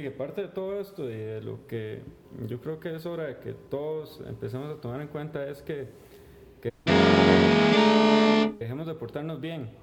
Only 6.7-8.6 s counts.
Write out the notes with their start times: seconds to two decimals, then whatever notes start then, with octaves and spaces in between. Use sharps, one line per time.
6.88 F#2 E3 G#3 A#3
7.73 A3 D4 A#5